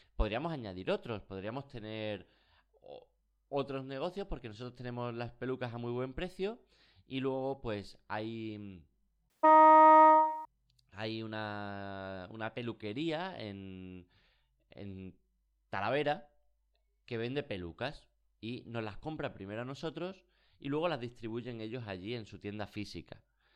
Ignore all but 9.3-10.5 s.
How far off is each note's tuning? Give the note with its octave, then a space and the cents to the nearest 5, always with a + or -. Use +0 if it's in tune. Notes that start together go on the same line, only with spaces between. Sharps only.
D#4 +5